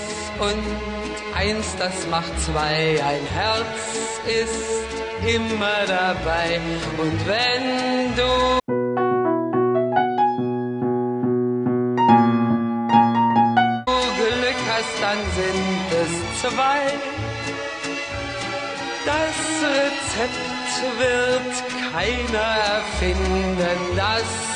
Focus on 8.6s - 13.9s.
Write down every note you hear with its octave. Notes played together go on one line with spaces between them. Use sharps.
B2 B4
F#4
B2
E4
B2 F#4
E5
G#5
B2 F#5
G#5
B2
B2
B2
B2
A#5
A#2 G#5
A#2
A#5
A#2 G#5
A#5
A#5
A#2 G#5
F#5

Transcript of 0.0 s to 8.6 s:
und eins, das macht zwei. Ein Herz ist immer dabei. Und wenn du